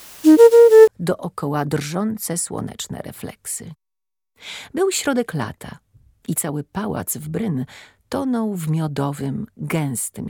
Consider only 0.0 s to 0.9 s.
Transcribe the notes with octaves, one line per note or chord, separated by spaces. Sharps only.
D#4
A#4
A#4
A4